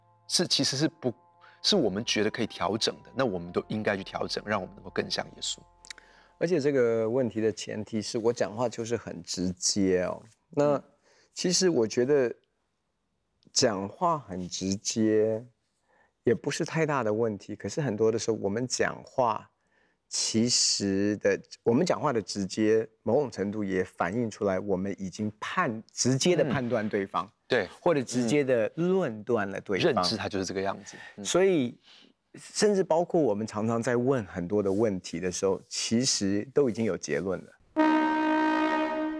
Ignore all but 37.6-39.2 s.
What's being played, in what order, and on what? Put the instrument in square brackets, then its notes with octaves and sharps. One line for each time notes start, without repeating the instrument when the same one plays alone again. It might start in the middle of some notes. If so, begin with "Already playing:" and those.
[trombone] D#4